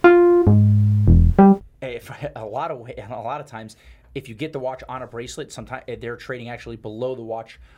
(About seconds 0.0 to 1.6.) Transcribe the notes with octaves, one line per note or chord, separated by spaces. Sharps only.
F4
G#2
E1
G3